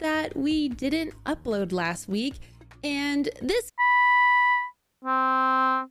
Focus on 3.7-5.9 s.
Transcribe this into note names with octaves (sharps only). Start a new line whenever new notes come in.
B5
C4